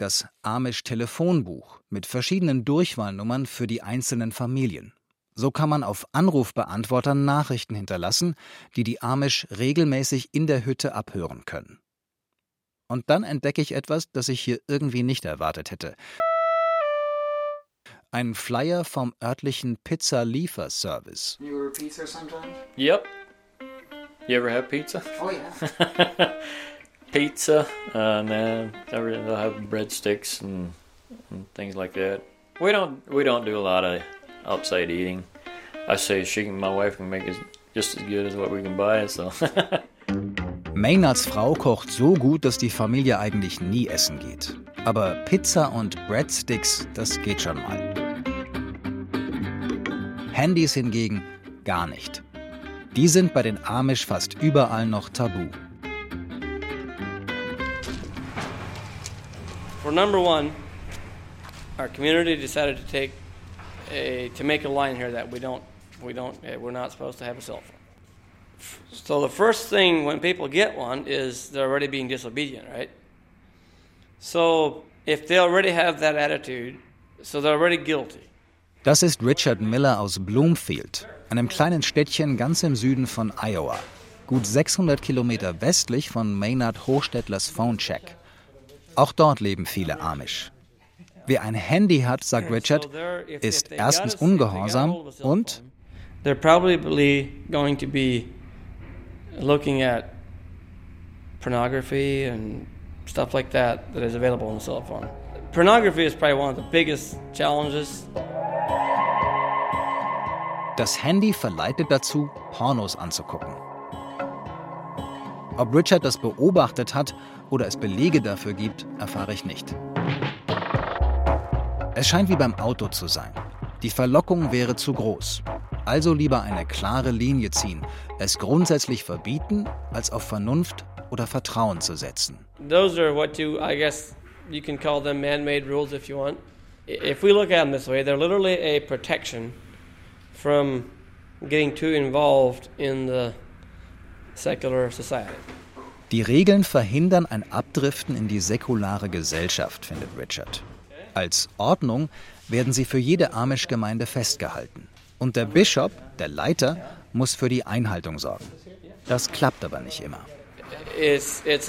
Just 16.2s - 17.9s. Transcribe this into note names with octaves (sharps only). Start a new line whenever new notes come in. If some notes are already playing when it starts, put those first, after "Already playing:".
Already playing: E5
D5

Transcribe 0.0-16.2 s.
das Amish Telefonbuch mit verschiedenen Durchwahlnummern für die einzelnen Familien. So kann man auf Anrufbeantwortern Nachrichten hinterlassen, die die Amish regelmäßig in der Hütte abhören können. Und dann entdecke ich etwas, das ich hier irgendwie nicht erwartet hätte.